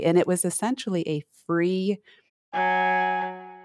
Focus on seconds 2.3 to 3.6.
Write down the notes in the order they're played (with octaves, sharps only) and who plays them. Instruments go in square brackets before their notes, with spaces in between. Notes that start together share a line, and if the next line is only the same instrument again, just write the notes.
[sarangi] F#3 [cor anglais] G#5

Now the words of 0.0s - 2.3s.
And it was essentially a free